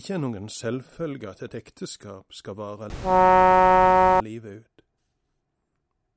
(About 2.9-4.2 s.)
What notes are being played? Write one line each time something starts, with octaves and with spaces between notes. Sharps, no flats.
F#3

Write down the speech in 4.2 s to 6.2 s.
livet ut.